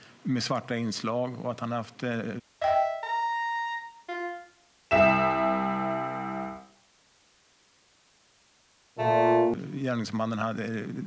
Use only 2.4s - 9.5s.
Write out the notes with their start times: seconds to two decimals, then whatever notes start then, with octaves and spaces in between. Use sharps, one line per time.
2.62 D#5 E5 G5
3.03 A#5
4.09 F4
4.91 C2 E5 E7
8.99 A#2 A3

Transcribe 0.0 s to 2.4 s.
med svarta inslag och att han haft, eh,